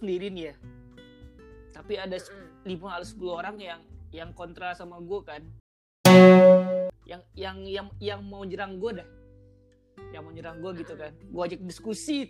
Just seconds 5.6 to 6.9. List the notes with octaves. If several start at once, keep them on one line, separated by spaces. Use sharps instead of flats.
F#3